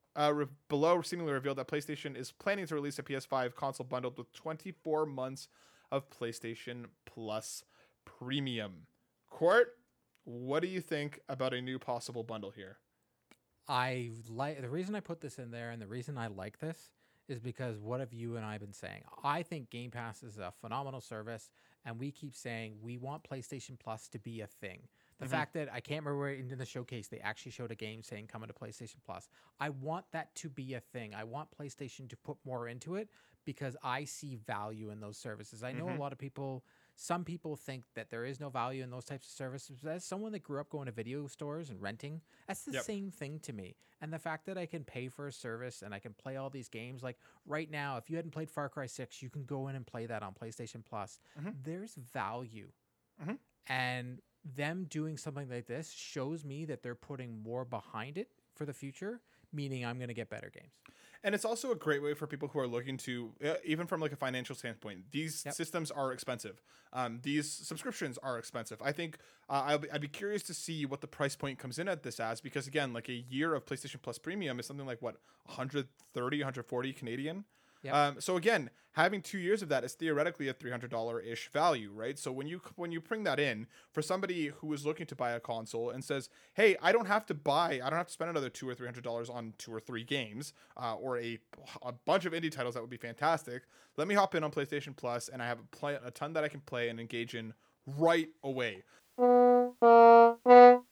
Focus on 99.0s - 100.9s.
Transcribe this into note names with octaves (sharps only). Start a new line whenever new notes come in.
B3
A#3
B3